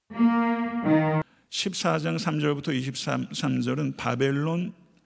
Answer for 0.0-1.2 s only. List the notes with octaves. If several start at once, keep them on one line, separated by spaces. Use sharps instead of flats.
A#3
D#3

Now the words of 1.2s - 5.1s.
14장 3절부터 23절은 바벨론